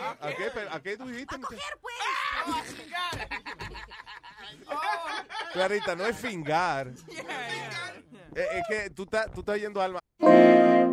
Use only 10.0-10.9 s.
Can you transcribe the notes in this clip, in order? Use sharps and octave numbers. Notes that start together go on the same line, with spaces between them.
F3 A#3 C4 D#4 E4 C5 D#5 F5